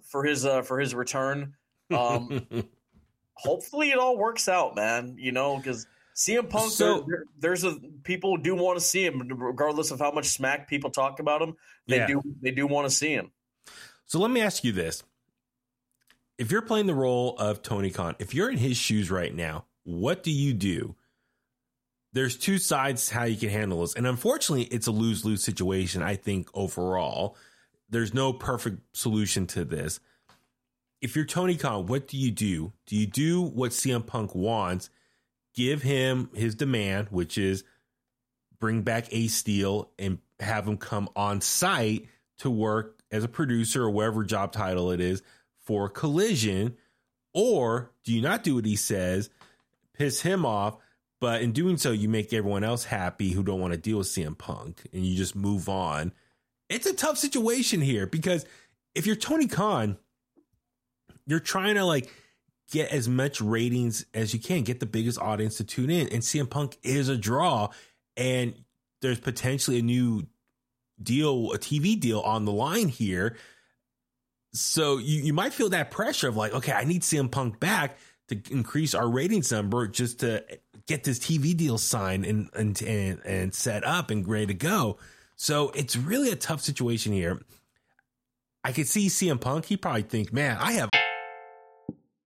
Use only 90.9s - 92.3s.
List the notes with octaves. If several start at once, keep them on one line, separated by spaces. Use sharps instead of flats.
A4 C5 F5 F#5 G#5